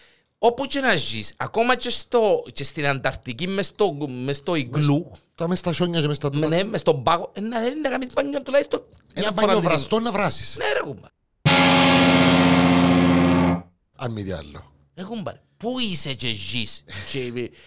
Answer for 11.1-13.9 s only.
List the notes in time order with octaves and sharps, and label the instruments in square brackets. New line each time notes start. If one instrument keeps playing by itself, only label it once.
[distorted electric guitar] F2 C#4